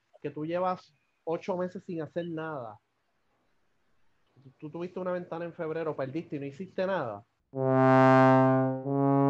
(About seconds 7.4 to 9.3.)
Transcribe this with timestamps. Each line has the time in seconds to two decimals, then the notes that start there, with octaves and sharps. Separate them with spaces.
7.56 C3
8.86 C#3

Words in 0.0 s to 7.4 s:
que tú llevas ocho meses sin hacer nada. Tú, tuviste una ventana en febrero, perdiste y no hiciste nada.